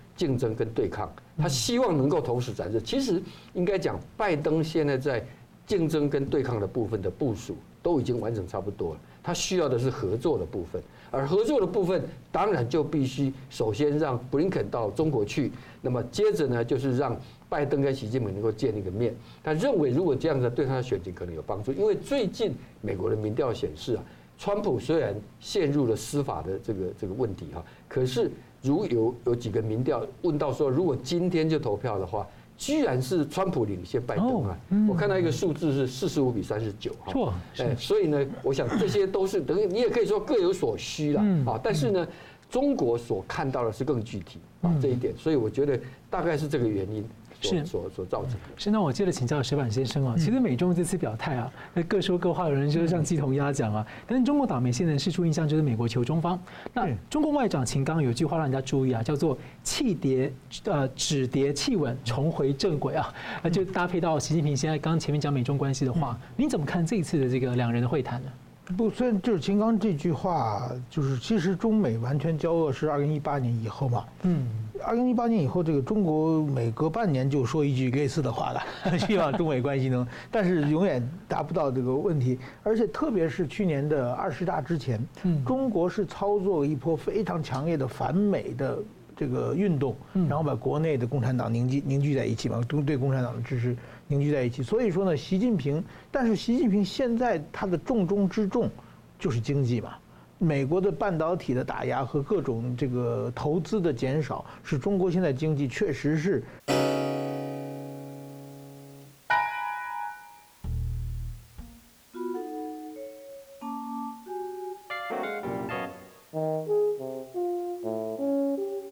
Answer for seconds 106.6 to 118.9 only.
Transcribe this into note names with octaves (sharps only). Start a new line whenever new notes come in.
C#3 B3 C#4 D#4 F#4 A4
G#5 A#5 B5 F#6 A#6 D7
D#1
A#3
B3 F4 F#4 B5
D#4 A4 F#5
C#5
A#3 C#4 A5 D6
F#4 G4 G#5
D5 F5 C7
F#3 A3 A#3 C4 D4 F#4
G#3 F5 F#5
C2 F#2 A#2 G3
F#2 B3 C#5 D#5 F5 A5
D#3
G#4
C3
F4
A2
C#4
G4